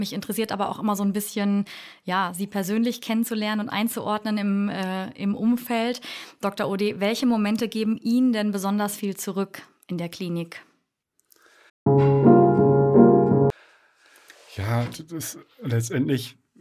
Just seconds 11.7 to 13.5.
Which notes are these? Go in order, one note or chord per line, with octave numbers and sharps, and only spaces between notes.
C#3
G3 A#3 F4
C#3
G3 A#3 F4
C#3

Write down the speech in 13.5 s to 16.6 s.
Ja, das, letztendlich